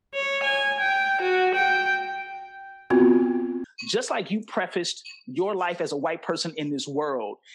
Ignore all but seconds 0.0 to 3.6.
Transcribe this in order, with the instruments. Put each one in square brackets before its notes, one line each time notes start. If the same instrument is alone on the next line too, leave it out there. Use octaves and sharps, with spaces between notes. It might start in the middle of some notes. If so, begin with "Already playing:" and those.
[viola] C#5
G#5
G5
F#4
G5
[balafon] B3 C4 F4 F#4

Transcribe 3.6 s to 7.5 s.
just like you prefaced your life as a white person in this world